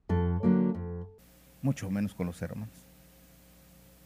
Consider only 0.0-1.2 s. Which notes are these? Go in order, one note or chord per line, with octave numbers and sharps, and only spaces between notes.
F2 A4
D3 F#3 A#3
F2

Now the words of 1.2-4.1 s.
mucho menos con los hermanos.